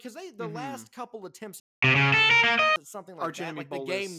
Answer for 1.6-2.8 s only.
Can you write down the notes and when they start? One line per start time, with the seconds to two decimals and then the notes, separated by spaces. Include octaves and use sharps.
1.84 C3
1.96 C#3
2.14 A4
2.31 A#4
2.44 A#3
2.59 D#5